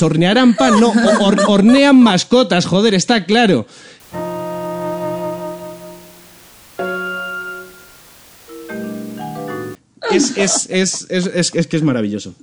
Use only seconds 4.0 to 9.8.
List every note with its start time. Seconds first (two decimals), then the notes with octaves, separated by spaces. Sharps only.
4.12 F3 D#4
6.79 F#3 C#5 F5 F6
8.48 E4 A#4
8.69 B2 G3 A3 G4 D#5 G6
8.83 D4 D#5
9.17 D#3 F#5 G#5
9.35 D4 G4 B4 F5
9.48 A2 G#3 B3 D#4 F#4 A6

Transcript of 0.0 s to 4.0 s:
¿Hornearán pan? No, hor- hornean mascotas, joder, está claro.